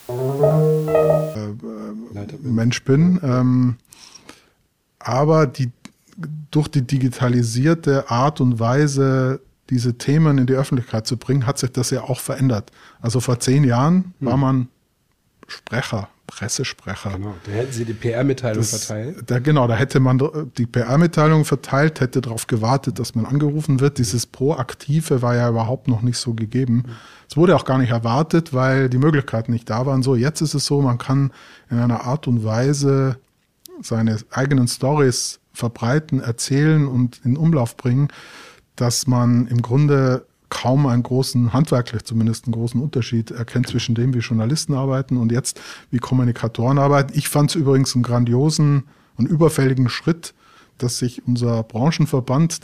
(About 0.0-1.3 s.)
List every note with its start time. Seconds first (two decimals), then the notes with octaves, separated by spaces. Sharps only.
0.09 B2
0.18 C3
0.29 C#3
0.39 D3 D#5
0.50 D#3 E5
0.88 E5
0.95 D#5
1.02 D5
1.10 D#5